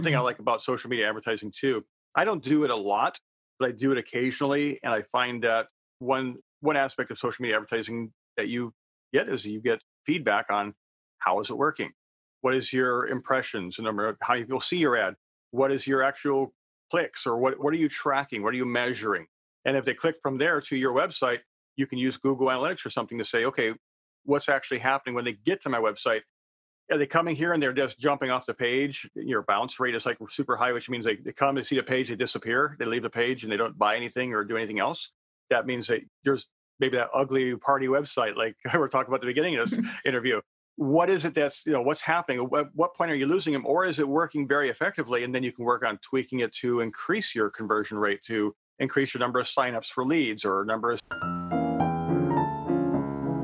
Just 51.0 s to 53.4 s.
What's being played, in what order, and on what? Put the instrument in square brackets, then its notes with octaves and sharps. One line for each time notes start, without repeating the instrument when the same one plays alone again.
[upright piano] F6
F2 E6
E3 A#3 C#4 F5
E2 G5
D3 F3 C#4 F4
A#5
D2 A5
D3 F3 C#4 F4
C#2
C#3 E3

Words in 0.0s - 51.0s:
thing I mm-hmm. like about social media advertising too. I don't do it a lot, but I do it occasionally. And I find that one one aspect of social media advertising that you get is you get feedback on how is it working? What is your impressions? The number of how people see your ad? what is your actual clicks or what, what are you tracking? What are you measuring? And if they click from there to your website, you can use Google Analytics or something to say, okay, what's actually happening when they get to my website? Are they coming here and they're just jumping off the page? Your bounce rate is like super high, which means they, they come, they see the page, they disappear, they leave the page and they don't buy anything or do anything else. That means that there's maybe that ugly party website, like we were talking about at the beginning of this interview what is it that's you know what's happening at what point are you losing them or is it working very effectively and then you can work on tweaking it to increase your conversion rate to increase your number of signups for leads or number of